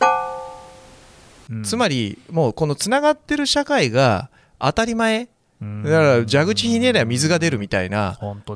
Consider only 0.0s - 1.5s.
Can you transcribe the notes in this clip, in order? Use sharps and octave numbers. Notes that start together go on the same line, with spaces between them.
C5 F#5 G#5 A5 D6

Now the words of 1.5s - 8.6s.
うん。つまりもうこのつながってる社会が当たり前。うんだから蛇口ひねりゃ水が出るみたいなね。